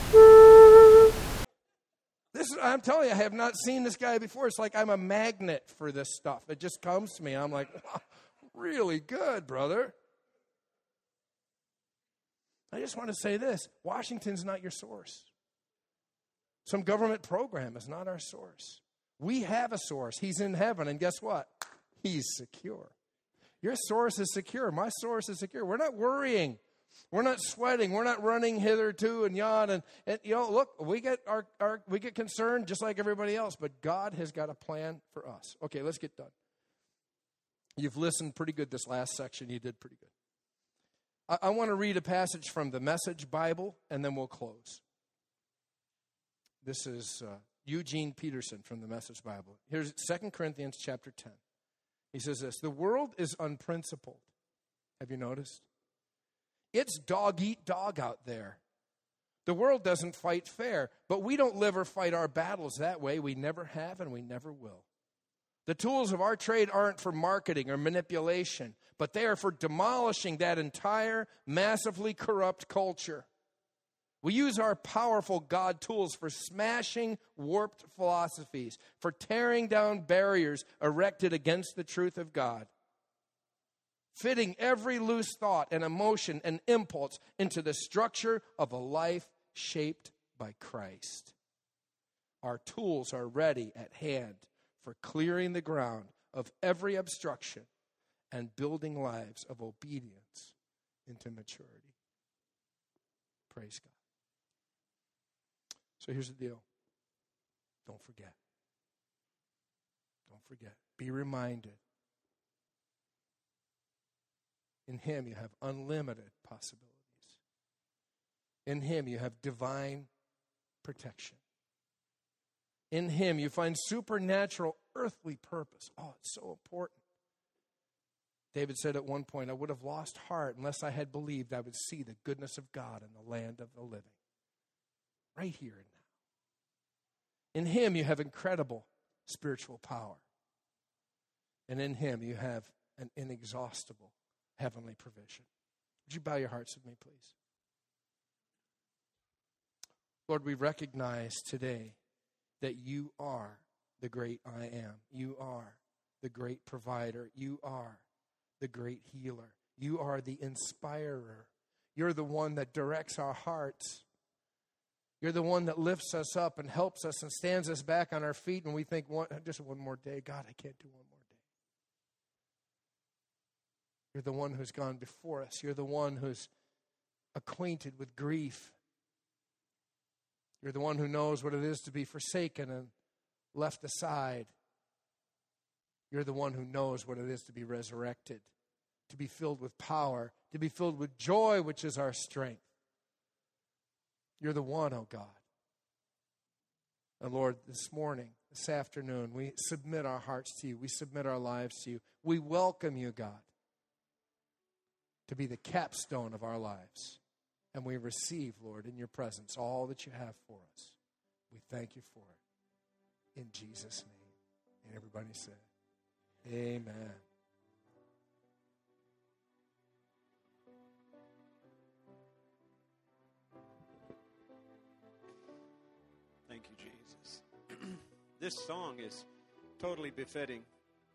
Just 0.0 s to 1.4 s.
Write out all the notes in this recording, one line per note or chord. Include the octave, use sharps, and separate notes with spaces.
A4